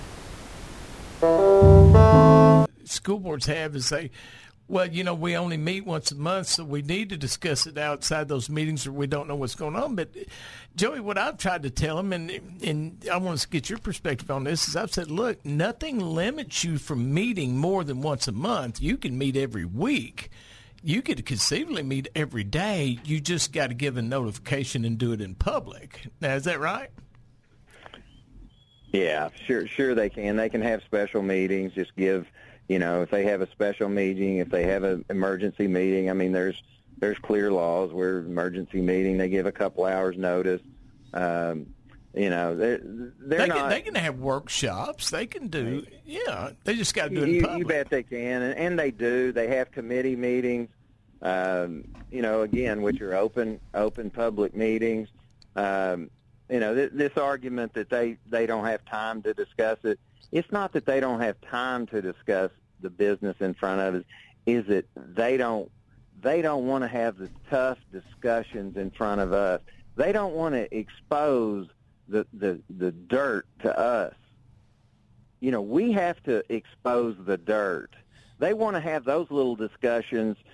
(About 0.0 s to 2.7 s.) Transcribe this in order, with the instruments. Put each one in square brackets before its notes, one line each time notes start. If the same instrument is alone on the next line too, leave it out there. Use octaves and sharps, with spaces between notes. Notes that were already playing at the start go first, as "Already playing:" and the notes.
[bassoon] E3
G3
[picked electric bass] C#2 F#2 D#3
[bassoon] A3
[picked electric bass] D#3 B3 C4